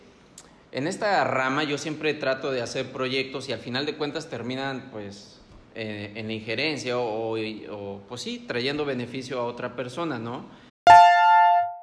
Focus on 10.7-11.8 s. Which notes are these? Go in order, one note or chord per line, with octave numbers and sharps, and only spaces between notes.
F5 A5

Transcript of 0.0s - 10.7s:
en esta rama yo siempre trato de hacer proyectos y al final de cuentas terminan pues eh, en la injerencia o, o, pues sí, trayendo beneficio a otra persona, ¿no?